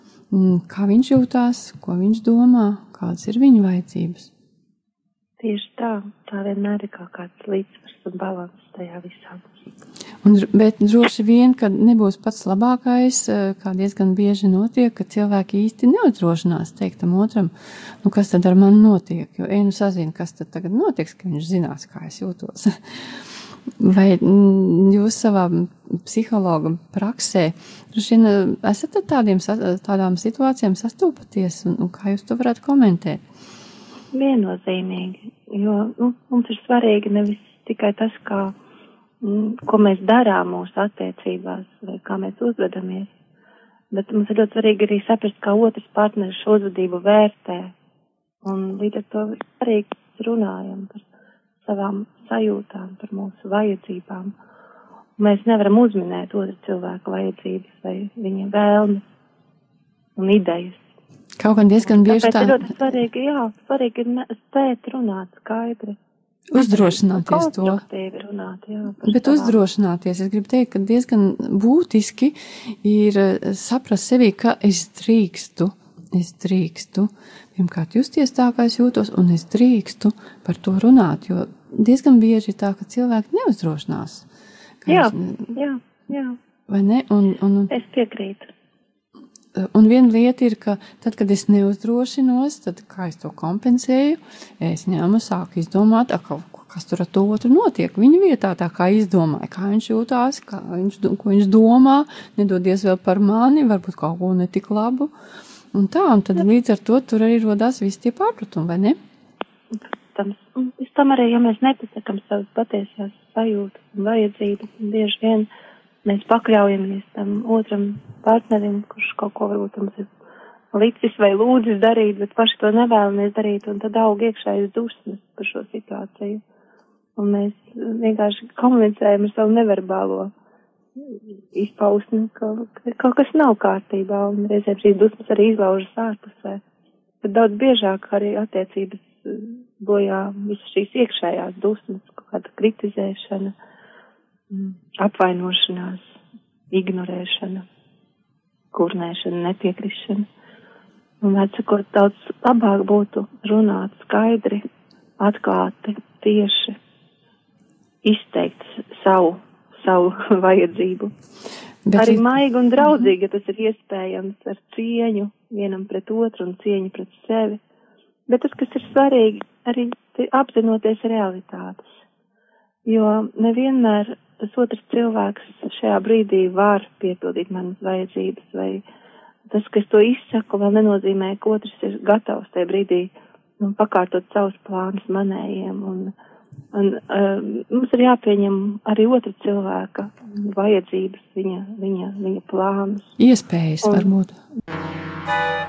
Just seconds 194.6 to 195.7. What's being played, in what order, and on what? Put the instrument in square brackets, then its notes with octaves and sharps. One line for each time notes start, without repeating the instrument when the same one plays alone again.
[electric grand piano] F#2 D#3 E3
[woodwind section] B4 [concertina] D5 D#6 [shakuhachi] G#5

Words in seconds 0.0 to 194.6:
kā viņš jūtās, ko viņš domā, kādas ir viņa vajadzības. Tieši tā, tā vienmēr ir kaut kāds līdzsvars un balans tajā visā. Un, bet droši vien, ka nebūs pats labākais, eh, kā diezgan bieži notiek, ka cilvēki īsti neuzdrošinās teikt tam otram, nu kas tad ar mani notiek, jo ej nu sazina, kas tad tagad notiks, ka viņš zinās, kā es jūtos. Vai mm, jūs savā psihologa praksē, vien eh, esat ar tādiem, tādām situācijām sastopaties, un, un kā jūs to varētu komentēt? Viennozīmīgi, jo nu, mums ir svarīgi nevis tikai tas, kā ko mēs darām mūsu attiecībās vai kā mēs uzvedamies. Bet mums ir ļoti svarīgi arī saprast, kā otrs partneris šo uzvedību vērtē. Un līdz ar to svarīgi runājam par savām sajūtām, par mūsu vajadzībām. Mēs nevaram uzminēt otru cilvēku vajadzības vai viņa vēlmes un idejas. Kaut gan diezgan bieži tā. Ir ļoti svarīgi, jā, svarīgi ir spēt runāt skaidri Uzdrošināties to. Runāt, jā, Bet tavām. uzdrošināties, es gribu teikt, ka diezgan būtiski ir eh, saprast sevi, ka es drīkstu, es drīkstu, pirmkārt justies tā, kā es jūtos, un es drīkstu par to runāt, jo diezgan bieži ir tā, ka cilvēki neuzdrošinās. Jā, es, jā, jā. Vai ne? Un, un, es piekrītu. Un viena lieta ir, ka tad, kad es neuzdrošinos, tad kā es to kompensēju, es ņēmu, sāku izdomāt, ka, kas tur ar to otru notiek. Viņa vietā tā kā izdomāja, kā viņš jūtās, kā viņš, ko viņš domā, nedodies vēl par mani, varbūt kaut ko netik labu. Un tā, un tad līdz ar to tur arī rodās visi tie pārpratumi, vai ne? Protams, un pēc tam arī, ja mēs nepasakam savas patiesās sajūtas un vajadzības, bieži vien mēs pakļaujamies tam otram partnerim, kurš kaut ko varbūt mums ir licis vai lūdzis darīt, bet paši to nevēlamies darīt, un tad aug iekšējas dusmas par šo situāciju. Un mēs vienkārši komunicējam ar savu neverbālo izpausmi, ka, ka kaut kas nav kārtībā, un reizēm šīs dusmas arī izlaužas ārpusē. Bet daudz biežāk arī attiecības bojā visas šīs iekšējās dusmas, kaut kāda kritizēšana, apvainošanās, ignorēšana kurnēšana, nepiekrišana. Un, atsakot, daudz labāk būtu runāt skaidri, atklāti, tieši, izteikt savu, savu vajadzību. Bet Arī maigi un draudzīgi, ja tas ir iespējams ar cieņu vienam pret otru un cieņu pret sevi. Bet tas, kas ir svarīgi, arī apzinoties realitātes. Jo nevienmēr tas otrs cilvēks šajā brīdī var piepildīt manas vajadzības, vai tas, ka es to izsaku, vēl nenozīmē, ka otrs ir gatavs tajā brīdī nu, pakārtot savus plānus manējiem. Un, un uh, mums ir jāpieņem arī otra cilvēka vajadzības, viņa, viņa, viņa plānus. Iespējas un, varbūt.